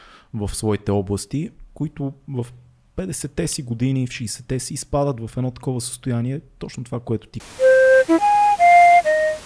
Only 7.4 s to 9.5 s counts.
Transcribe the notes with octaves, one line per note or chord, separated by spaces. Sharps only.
C5
E4
G#5
F5
D#5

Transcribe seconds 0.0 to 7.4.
в своите области, които в 50-те си години, в 60-те си изпадат в едно такова състояние, точно това, което ти